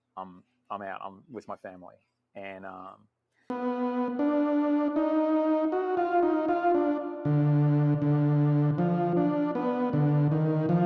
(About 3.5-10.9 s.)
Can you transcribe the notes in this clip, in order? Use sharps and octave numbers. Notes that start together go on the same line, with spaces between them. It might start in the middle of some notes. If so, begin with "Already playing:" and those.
Already playing: B3
D4
D#4
F#4
F4
D#4
F4
D4
D3
D3
F3
D4
B3
D3
D#3
F3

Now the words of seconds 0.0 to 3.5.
I'm I'm out. I'm with my family, and um,